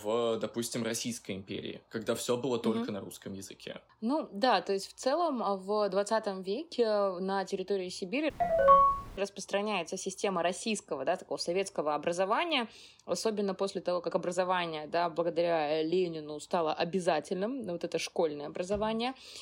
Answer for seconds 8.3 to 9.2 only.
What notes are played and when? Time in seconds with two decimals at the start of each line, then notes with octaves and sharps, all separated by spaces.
8.40 F5
8.49 E5
8.59 C#5
8.68 C#6